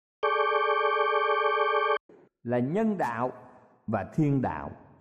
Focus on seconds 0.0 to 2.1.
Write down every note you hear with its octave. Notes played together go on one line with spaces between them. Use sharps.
G#4 A4 D5 C#6 D6 G6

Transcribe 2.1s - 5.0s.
là nhân đạo và thiên đạo.